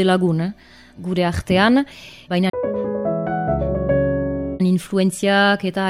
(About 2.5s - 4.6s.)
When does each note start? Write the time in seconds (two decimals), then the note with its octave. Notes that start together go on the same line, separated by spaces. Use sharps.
2.53 B4
2.63 G#3 C#5
2.74 B4
2.84 G#3 G#4
2.95 C#5
3.05 E3 E5
3.26 E3 F#5
3.47 C#2 E5
3.61 C#5
3.68 F#3
3.75 C#5
3.89 C#3 C#5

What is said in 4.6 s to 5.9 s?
influenziak eta